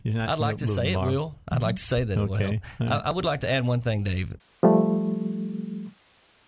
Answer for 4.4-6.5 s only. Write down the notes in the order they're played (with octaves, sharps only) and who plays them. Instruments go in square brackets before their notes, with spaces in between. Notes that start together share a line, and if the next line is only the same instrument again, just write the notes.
[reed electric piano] F3 G3 A3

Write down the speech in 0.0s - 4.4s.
He's not I'd like to moving say it far. will. I'd like to say that it will. Okay. help. I, I would like to add one thing, Dave.